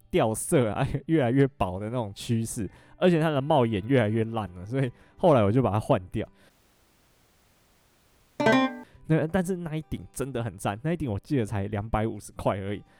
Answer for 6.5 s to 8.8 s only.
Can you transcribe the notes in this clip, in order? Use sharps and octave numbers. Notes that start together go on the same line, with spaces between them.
D4
A3
C4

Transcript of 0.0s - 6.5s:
掉色啊，越来越薄的那种趋势，而且它的帽檐越来越烂了，所以后来我就把它换掉。